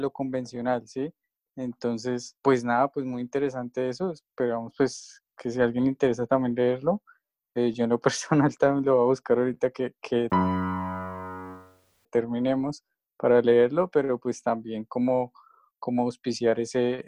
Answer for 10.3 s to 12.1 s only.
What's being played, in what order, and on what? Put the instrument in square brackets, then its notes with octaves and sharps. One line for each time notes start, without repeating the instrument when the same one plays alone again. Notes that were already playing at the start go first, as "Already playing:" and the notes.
[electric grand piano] F#2 B5